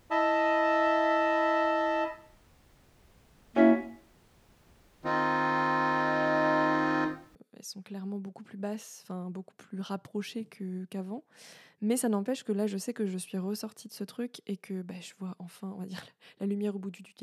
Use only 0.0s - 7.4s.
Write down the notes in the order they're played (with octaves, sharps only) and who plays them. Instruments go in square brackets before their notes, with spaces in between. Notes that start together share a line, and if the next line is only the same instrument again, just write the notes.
[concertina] E4 D#5 E5 A5
[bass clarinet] A#3 [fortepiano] C#4 F#4 [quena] E4 [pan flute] E5
[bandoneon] D#3 C4 D#4 F4